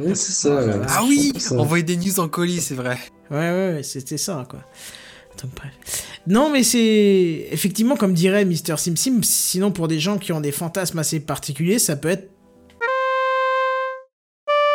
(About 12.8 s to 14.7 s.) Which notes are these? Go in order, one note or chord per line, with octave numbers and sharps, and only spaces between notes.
A#4
C5
D5